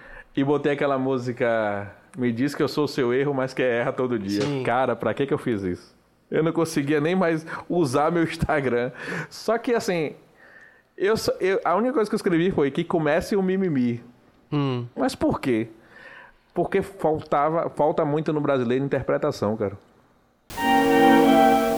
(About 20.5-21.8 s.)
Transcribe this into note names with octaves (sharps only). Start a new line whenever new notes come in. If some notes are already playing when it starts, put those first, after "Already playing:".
E3 A#3 C#4 G5 A#5
G5 A#5
E5 G5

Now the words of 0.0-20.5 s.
e botei aquela música. Me diz que eu sou o seu erro, mas que erra todo dia. Sim. Cara, pra que, que eu fiz isso? Eu não conseguia nem mais usar meu Instagram. Só que assim, Eu, eu- a única coisa que eu escrevi foi que comece o mimimi. Hum. Mas por quê? Porque faltava, falta muito no brasileiro interpretação, cara.